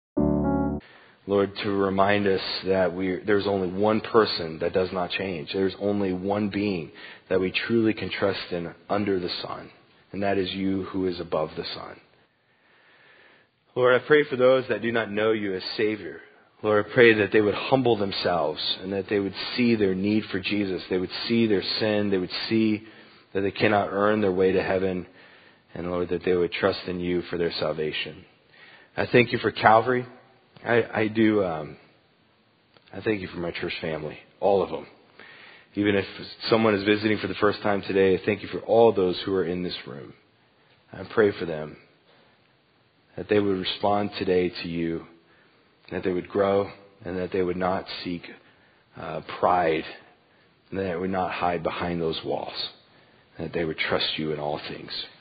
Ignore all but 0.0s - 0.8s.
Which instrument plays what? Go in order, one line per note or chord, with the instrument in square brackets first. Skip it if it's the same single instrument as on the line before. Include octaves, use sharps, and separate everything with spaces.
[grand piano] D2 D3 F#3 D4
C#4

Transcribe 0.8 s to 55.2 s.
Lord, to remind us that we, there's only one person that does not change. There's only one being that we truly can trust in under the sun, and that is you who is above the sun. Lord, I pray for those that do not know you as Savior. Lord, I pray that they would humble themselves and that they would see their need for Jesus. They would see their sin. They would see that they cannot earn their way to heaven. And Lord, that they would trust in you for their salvation. I thank you for Calvary. I, I do. Um, I thank you for my church family. All of them. Even if someone is visiting for the first time today, I thank you for all those who are in this room. I pray for them that they would respond today to you, that they would grow, and that they would not seek uh, pride, and that they would not hide behind those walls, and that they would trust you in all things.